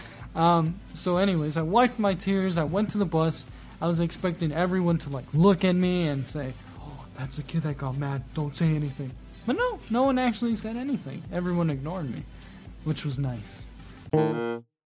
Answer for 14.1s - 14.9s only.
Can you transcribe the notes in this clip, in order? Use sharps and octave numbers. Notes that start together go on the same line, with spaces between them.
A2 D#3
A#2